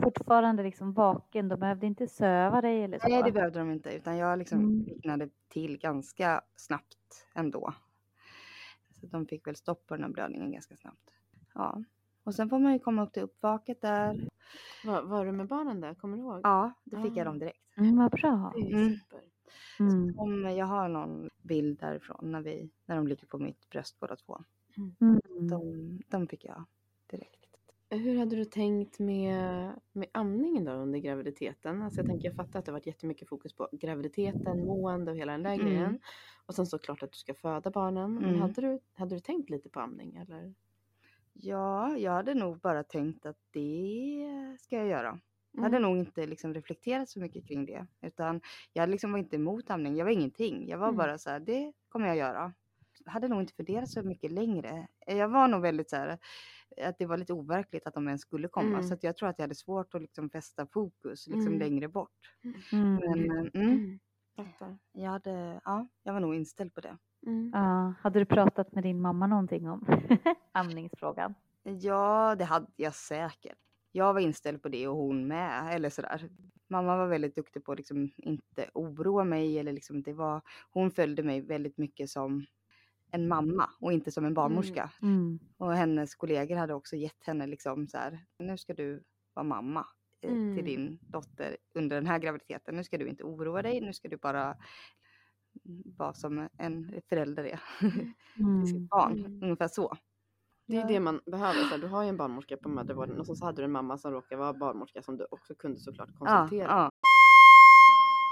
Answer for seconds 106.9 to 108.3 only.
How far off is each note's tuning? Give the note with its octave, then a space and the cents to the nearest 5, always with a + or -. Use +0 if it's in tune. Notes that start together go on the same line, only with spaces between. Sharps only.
C6 +35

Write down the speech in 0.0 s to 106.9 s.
fortfarande liksom vaken? De behövde inte söva dig eller så? Nej, det behövde de inte, utan jag liksom Mm. till ganska snabbt ändå. De fick väl stopp på den här blödningen ganska snabbt. Ja, och sen får man ju komma upp till uppvaket där. Var, var du med barnen där? Kommer du ihåg? Ja, då fick jag Ah. dem direkt. Mm, vad bra. Det Mm. super. Mm. Om jag har någon bild därifrån när, vi, när de ligger på mitt bröst båda två. Mm. De, de fick jag direkt. Hur hade du tänkt med, med amningen då under graviditeten? Alltså jag tänker, jag fattar att det har varit jättemycket fokus på graviditeten, mående och hela den där Mm. grejen. Och sen såklart att du ska föda barnen. Men Mm. hade du, hade du tänkt lite på amning eller? Ja, jag hade nog bara tänkt att det ska jag göra. Jag hade Mm. nog inte liksom reflekterat så mycket kring det. Utan jag liksom var inte emot amning. Jag var ingenting. Jag var Mm. bara så här, det kommer jag göra. Jag hade nog inte funderat så mycket längre. Jag var nog väldigt så här, att det var lite overkligt att de ens skulle komma. Mm. Så att jag tror att jag hade svårt att liksom fästa fokus liksom Mm. längre bort. Mm. Men mm, Mm. Fattar. jag, hade, ja, jag var nog inställd på det. Mm. Ja, hade du pratat med din mamma någonting om amningsfrågan? Ja, det hade jag säkert. Jag var inställd på det och hon med. Eller sådär. Mamma var väldigt duktig på att liksom inte oroa mig. Eller liksom det var, hon följde mig väldigt mycket som en mamma och inte som en barnmorska. Mm. Och hennes kollegor hade också gett henne liksom så här, nu ska du vara mamma eh, Mm. till din dotter under den här graviditeten. Nu ska du inte oroa dig, nu ska du bara vara som en förälder är till sitt Mm. barn. Mm. Ungefär så. Det är Ja. det man behöver. Så här, du har ju en barnmorska på mödravården och så hade du en mamma som råkar vara barnmorska som du också kunde såklart Ja, konsultera. ja